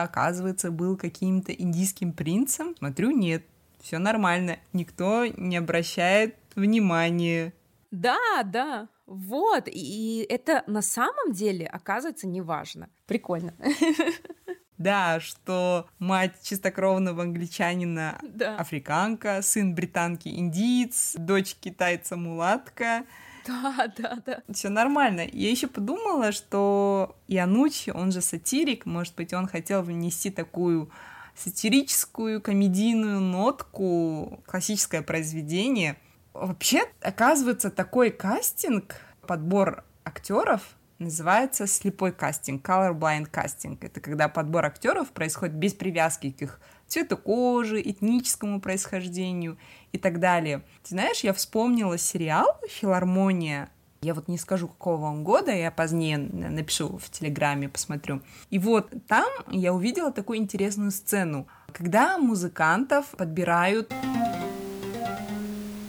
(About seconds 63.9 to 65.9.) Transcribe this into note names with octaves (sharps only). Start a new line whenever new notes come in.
C4
C4
A#3
G3
F3
G3
G3
A#3
G3
G#3
G#3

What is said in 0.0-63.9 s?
оказывается, был каким-то индийским принцем. Смотрю, нет, все нормально, никто не обращает внимания. Да, да, вот, и это на самом деле оказывается неважно. Прикольно. Да, что мать чистокровного англичанина да. африканка, сын британки индиец, дочь китайца мулатка. Да, да, да. Все нормально. Я еще подумала, что Янучи, он же сатирик, может быть, он хотел внести такую сатирическую, комедийную нотку, классическое произведение. Вообще, оказывается, такой кастинг, подбор актеров называется слепой кастинг, colorblind кастинг. Это когда подбор актеров происходит без привязки к их цвету кожи, этническому происхождению и так далее. Ты знаешь, я вспомнила сериал «Филармония», я вот не скажу, какого он года, я позднее напишу в Телеграме, посмотрю. И вот там я увидела такую интересную сцену, когда музыкантов подбирают